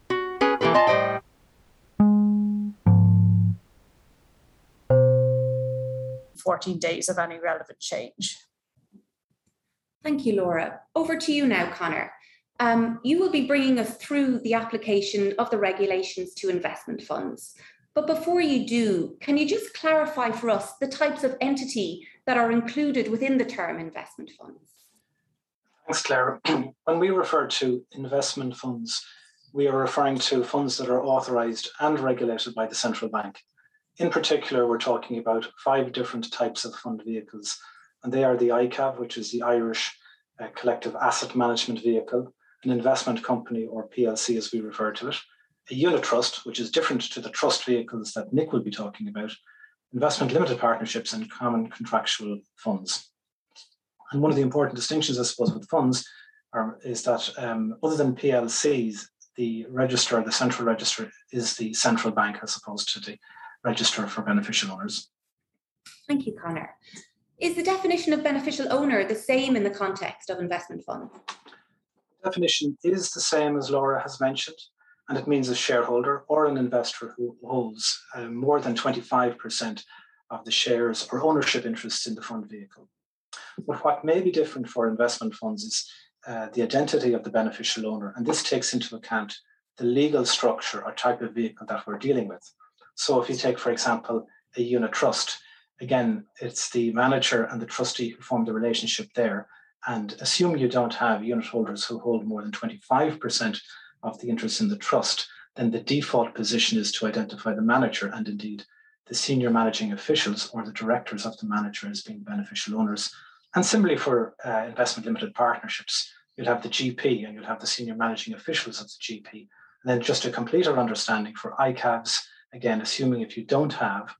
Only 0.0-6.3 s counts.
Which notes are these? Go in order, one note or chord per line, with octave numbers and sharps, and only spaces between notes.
F#4
C#4 G#4 B4 G#5
E3 A#3 G4 A4 B4
F4 D#5 G#5 A5
A2 G3 C5 D#5 G5
G#3
G#2 F3
B2 C5